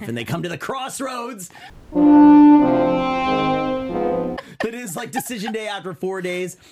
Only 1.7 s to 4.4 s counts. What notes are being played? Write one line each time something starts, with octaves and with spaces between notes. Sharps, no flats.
G2 F3 D4
D2 C3 F3 C4
G#2 D#3
G#2 F3 B3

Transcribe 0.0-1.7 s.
and they come to the crossroads